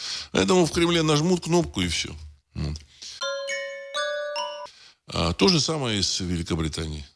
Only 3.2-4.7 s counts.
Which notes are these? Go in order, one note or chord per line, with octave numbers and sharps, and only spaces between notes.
C#5 C6 F6
A6 A#6 C#7 F#7
D5 D6 F#6 G#6
A#5 B5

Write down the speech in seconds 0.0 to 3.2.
Поэтому в Кремле нажмут кнопку и все. Вот.